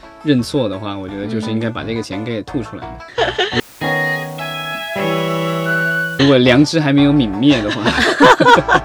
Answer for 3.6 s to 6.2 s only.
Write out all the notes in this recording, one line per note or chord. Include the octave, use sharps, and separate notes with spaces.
D#3 B3 C#4 G#4 A#6
E5 G#5
E3 G3 C#5
F#6